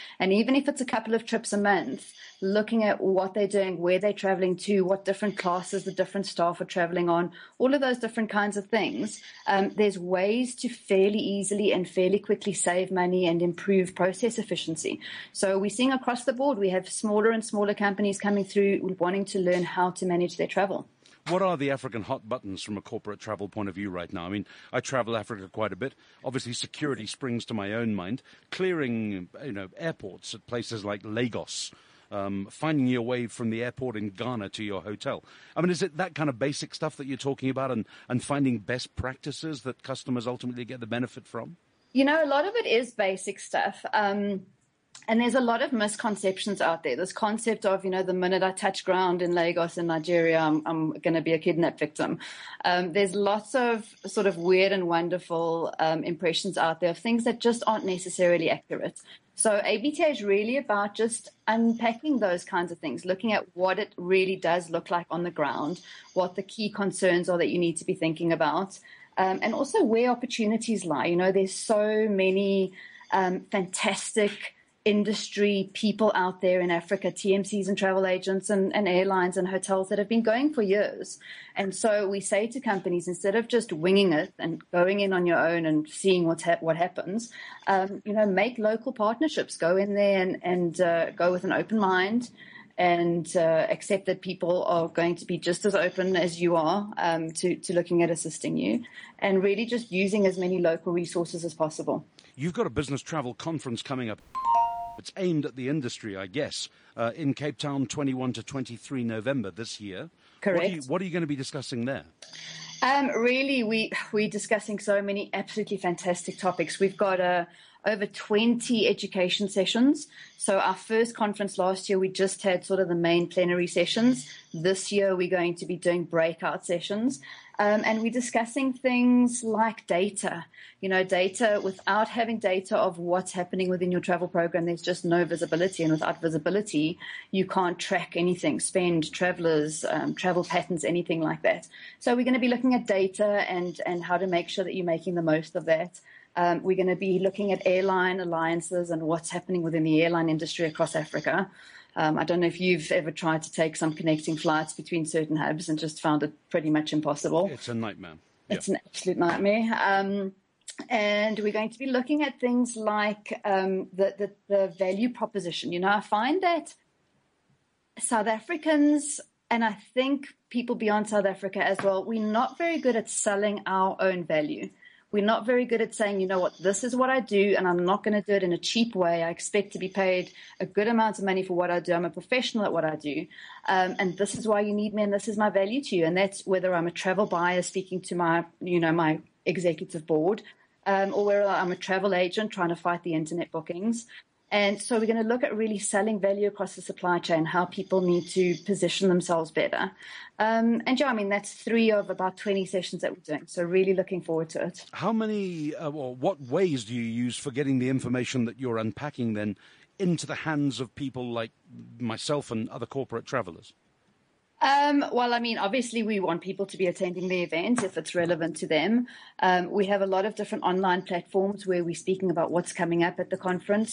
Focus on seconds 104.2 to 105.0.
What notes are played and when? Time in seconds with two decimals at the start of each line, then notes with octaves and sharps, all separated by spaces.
104.35 C6
104.45 A#5
104.55 F5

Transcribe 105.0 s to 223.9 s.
It's aimed at the industry, I guess, uh, in Cape Town, 21 to 23 November this year. Correct. What are you, what are you going to be discussing there? Um, really, we we're discussing so many absolutely fantastic topics. We've got a over 20 education sessions. So our first conference last year, we just had sort of the main plenary sessions. This year, we're going to be doing breakout sessions. Um, and we're discussing things like data. You know, data without having data of what's happening within your travel program, there's just no visibility. And without visibility, you can't track anything, spend, travelers, um, travel patterns, anything like that. So we're going to be looking at data and, and how to make sure that you're making the most of that. Um, we're going to be looking at airline alliances and what's happening within the airline industry across Africa. Um, I don't know if you've ever tried to take some connecting flights between certain hubs and just found it pretty much impossible. It's a nightmare. It's an absolute nightmare. Um, and we're going to be looking at things like um, the, the, the value proposition. You know, I find that South Africans, and I think people beyond South Africa as well, we're not very good at selling our own value. We're not very good at saying, you know what, this is what I do and I'm not going to do it in a cheap way. I expect to be paid a good amount of money for what I do. I'm a professional at what I do. Um, and this is why you need me and this is my value to you. And that's whether I'm a travel buyer speaking to my, you know, my executive board, um, or whether I'm a travel agent trying to fight the internet bookings. And so we're going to look at really selling value across the supply chain, how people need to position themselves better. Um, and yeah, I mean, that's three of about 20 sessions that we're doing. So really looking forward to it. How many, uh, or what ways do you use for getting the information that you're unpacking then into the hands of people like myself and other corporate travelers? Um, well, I mean, obviously, we want people to be attending the event if it's relevant to them. Um, we have a lot of different online platforms where we're speaking about what's coming up at the conference.